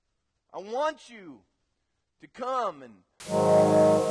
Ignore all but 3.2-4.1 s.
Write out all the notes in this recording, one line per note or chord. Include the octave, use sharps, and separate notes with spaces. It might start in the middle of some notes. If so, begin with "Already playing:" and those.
G#2 D#3 F#3 G#3